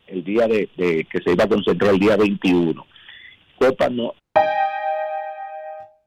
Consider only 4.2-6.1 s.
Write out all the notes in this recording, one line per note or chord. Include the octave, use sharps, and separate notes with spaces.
D#5 G5 G#5